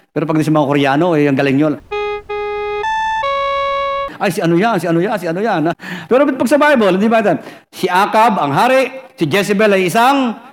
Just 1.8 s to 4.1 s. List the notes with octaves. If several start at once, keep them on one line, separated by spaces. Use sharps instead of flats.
G#4
G#4
A5
C#5